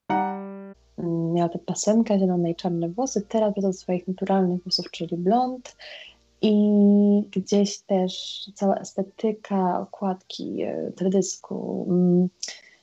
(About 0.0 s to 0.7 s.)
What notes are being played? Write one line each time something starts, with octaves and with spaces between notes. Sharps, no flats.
G3 F#5 A#5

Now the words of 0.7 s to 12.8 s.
mm, miała tę pasemkę zielone i czarne włosy, teraz wraca do swoich naturalnych włosów, czyli blond i gdzieś też cała estetyka, okładki e, teledysku, mm,